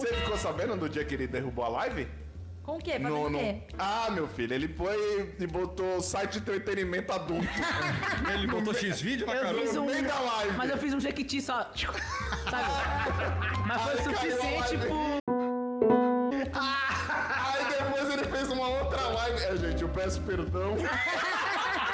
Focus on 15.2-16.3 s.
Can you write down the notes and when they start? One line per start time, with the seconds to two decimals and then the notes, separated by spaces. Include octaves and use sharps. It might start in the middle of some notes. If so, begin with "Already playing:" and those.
15.28 B3
15.82 A3
15.90 B3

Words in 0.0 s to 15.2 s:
Você ficou sabendo do dia que ele derrubou a live? Com o quê? Fazendo o quê? Ah, meu filho, ele foi e botou site de entretenimento adulto. Ele botou X-Vídeo na cara. um. meio da live. Mas eu fiz um jequiti só. Sabe? Mas foi Aí suficiente pro.